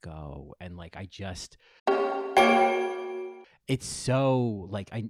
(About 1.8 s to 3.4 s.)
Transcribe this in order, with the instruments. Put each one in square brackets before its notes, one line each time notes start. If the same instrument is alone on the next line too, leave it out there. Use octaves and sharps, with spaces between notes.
[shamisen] C#4 G4
[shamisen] A#3 C#5 G5 [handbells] F#4 D7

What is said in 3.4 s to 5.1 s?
it's so like I.